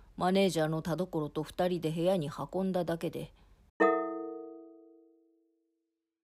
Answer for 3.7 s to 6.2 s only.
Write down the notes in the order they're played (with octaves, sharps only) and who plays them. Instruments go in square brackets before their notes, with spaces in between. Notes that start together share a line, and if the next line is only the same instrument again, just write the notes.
[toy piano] E4 A4 A#4 E5 F#5 D#6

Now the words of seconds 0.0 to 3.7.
マネージャーの田所と二人で部屋に運んだだけで